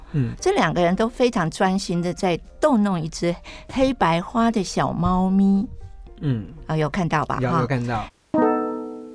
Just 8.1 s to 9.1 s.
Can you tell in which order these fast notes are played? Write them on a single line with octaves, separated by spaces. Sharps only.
D#4 B3 A4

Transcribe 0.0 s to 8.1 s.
嗯这两个人都非常专心的在逗弄一只黑白花的小猫咪嗯，啊、有看到吧？有有看到。